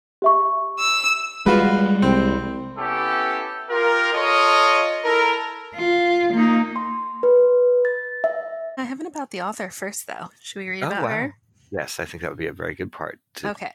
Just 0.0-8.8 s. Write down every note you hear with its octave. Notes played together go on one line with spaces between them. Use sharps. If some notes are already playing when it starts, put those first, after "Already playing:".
G4 E5 C#6
E6
G3 G#3 F4 F#4 B4
C2 C4
B3 C#4 E4 G4 A4
F4 G4 A#4
F4 A4 C#5 D#5
E4 A4 A#4
F4
A#3 D#4
C6
B4
A6
E5